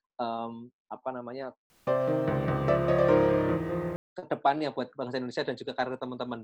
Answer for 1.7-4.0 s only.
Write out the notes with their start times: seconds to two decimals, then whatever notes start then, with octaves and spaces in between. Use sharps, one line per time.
1.87 C3 C5 D5
2.07 D#3
2.28 C#2
2.48 C#2
2.68 F3 D5 E5
2.88 F3 C#5 D#5
2.98 C5 D5
3.08 G#2 A#4 C5
3.29 G#2
3.49 E2
3.69 F3